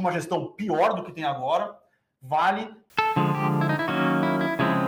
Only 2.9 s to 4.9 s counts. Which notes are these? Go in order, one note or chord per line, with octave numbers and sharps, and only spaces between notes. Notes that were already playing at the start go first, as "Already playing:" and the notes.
A4
D3 F3 G#3
G4
E4
D#4
E4
D#3 F#3 A#3 C#4 F#4
E4
E4
C#3 F3 G#3 C4 E4